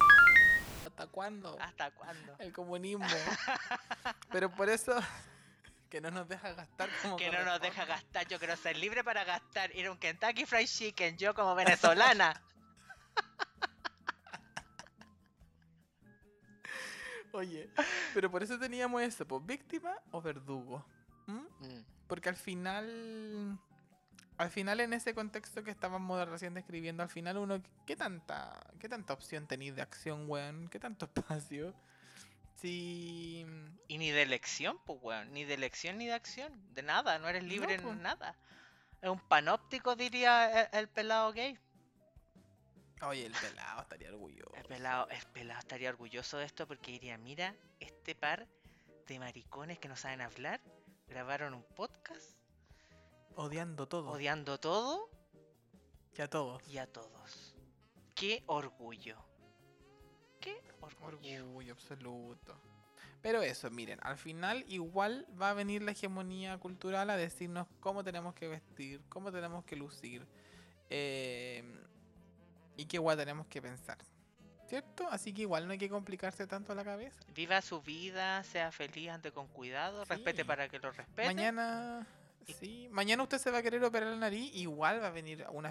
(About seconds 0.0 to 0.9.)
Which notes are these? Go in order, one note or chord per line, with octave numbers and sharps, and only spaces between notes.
D6
G#6
F6
C7
A#6